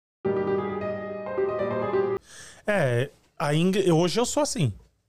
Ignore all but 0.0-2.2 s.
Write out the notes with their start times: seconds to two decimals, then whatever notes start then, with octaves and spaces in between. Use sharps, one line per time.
0.25 G2 D#3 G3 G4
0.36 G4
0.47 G4
0.58 G#4
0.69 G#4
0.81 D#5
1.26 C5
1.38 G4
1.49 D#5
1.59 A#2 G3 D5
1.71 C5
1.82 G#4
1.93 G4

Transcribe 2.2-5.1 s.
É, a Ingrid, hoje eu sou assim.